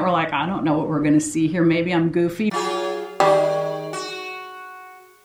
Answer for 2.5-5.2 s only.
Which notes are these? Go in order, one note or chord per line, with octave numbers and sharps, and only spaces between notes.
F#3 F4 G#4
D#3 G3 G#4
F#4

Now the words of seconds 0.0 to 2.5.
We're like, I don't know what we're going to see here. Maybe I'm goofy.